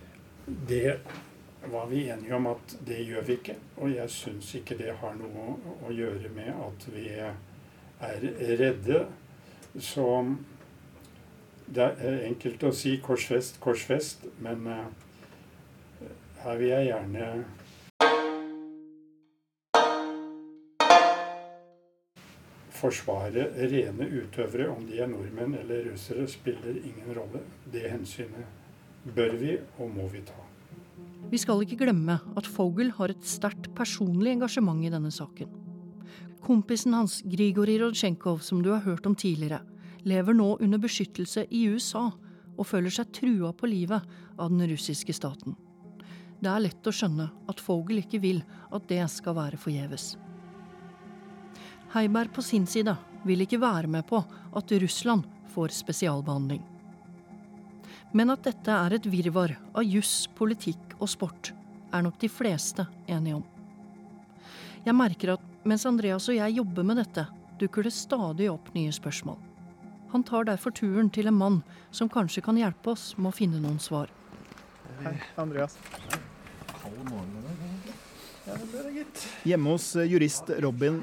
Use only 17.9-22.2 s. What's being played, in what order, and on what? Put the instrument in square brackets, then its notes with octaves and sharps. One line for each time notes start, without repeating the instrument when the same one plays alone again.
[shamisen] D#3 D#4
D#3 D#4
D#4
F3 F4